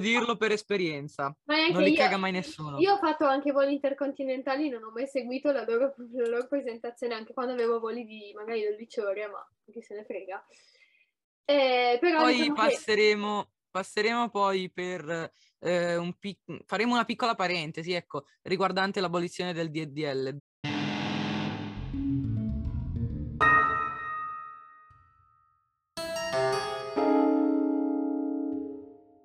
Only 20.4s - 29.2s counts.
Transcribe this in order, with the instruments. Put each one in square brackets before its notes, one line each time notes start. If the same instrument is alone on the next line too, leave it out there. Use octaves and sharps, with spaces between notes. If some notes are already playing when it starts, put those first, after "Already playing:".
[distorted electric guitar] G#2 D3
[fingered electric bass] F1
C#4
C3
A2
A3
C#2
E1
E1
A#2
D2
[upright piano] D#6 E6 A#6
[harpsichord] E4
A#5
C3
G#4
[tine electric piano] C#4 D#4 G#4 A4 F5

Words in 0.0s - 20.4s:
dirlo per esperienza, Ma non li io- caga mai nessuno. Io ho fatto anche voli intercontinentali, non ho mai seguito la loro, la loro presentazione, anche quando avevo voli di magari 12 ore, ma chi se ne frega. Eh, però Poi diciamo che- passeremo, poi per eh, un pic- faremo una piccola parentesi, ecco, riguardante l'abolizione del DDL